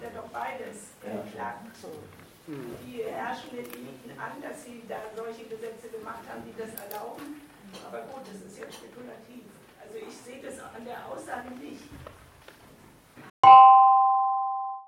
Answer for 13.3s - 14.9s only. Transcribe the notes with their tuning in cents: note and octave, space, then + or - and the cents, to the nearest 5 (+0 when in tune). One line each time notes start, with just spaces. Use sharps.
G5 +0 C6 -15